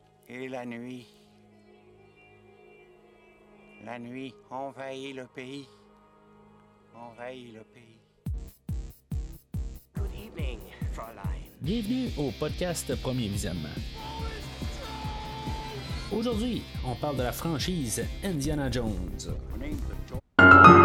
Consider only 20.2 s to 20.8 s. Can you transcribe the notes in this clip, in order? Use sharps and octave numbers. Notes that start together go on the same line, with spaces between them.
F#2 F6
E6
F3 D#6